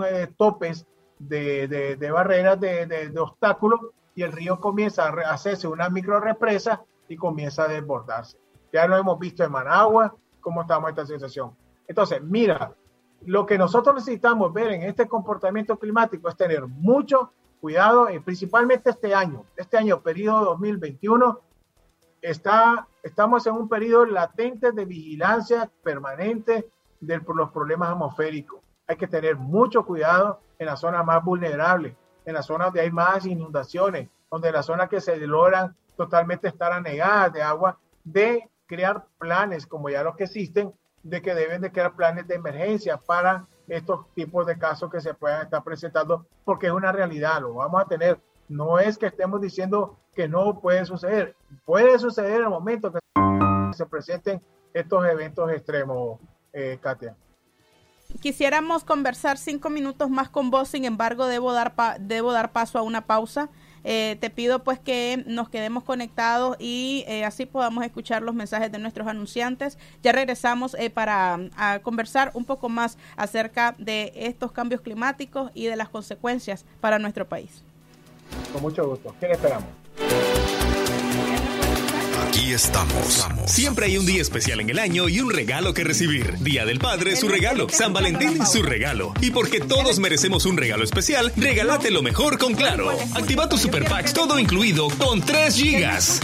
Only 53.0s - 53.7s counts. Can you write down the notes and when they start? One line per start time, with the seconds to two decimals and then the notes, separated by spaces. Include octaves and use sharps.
53.16 G2 C6
53.41 G2 D#6